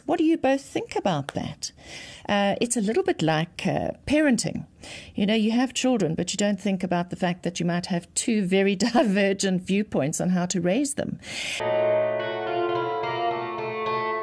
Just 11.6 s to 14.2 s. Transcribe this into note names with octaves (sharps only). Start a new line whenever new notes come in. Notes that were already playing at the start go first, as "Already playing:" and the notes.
Already playing: A#2 F#3 A3 D#4
F#4
F4
F4
E4
A#3
A3
A3
A3